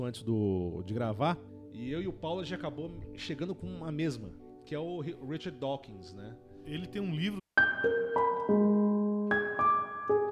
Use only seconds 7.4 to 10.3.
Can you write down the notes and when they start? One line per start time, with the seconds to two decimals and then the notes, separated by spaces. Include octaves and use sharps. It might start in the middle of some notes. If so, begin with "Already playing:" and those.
7.57 G6
7.84 A#4
8.16 B5
8.49 G#3
9.31 G#6
9.59 D6
10.09 G#4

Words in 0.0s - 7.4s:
antes do, de gravar, e eu e o Paulo já acabou chegando com a mesma, que é o Ri- Richard Dawkins, né? Ele tem um livro